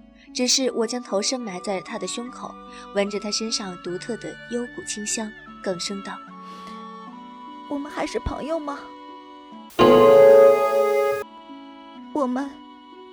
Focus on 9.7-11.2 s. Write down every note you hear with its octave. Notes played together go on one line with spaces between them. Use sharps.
A3 B3 F4 G#4 C#5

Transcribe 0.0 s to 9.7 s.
只是我将头深埋在他的胸口，闻着他身上独特的幽谷清香，更声道：“我们还是朋友吗？